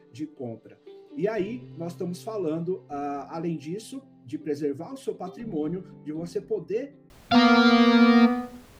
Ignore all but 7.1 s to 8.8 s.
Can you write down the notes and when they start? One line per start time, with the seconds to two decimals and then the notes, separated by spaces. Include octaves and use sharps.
7.32 A#3 B3 F5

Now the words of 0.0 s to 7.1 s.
de compra. E aí, nós estamos falando, uh, além disso, de preservar o seu patrimônio, de você poder